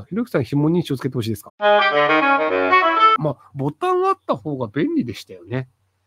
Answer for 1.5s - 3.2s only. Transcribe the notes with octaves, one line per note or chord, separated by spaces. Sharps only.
G#3
G4
D3
D#3
C#4
D#3
F#2
F#4
E4
A4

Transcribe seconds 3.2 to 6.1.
まあ、ボタンあった方が便利でしたよね。